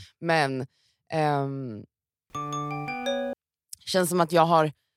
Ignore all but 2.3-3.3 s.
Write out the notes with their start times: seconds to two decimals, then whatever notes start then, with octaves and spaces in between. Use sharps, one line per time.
2.35 D3 D6
2.53 D6
2.71 G5
2.88 B3 G5
3.06 C#5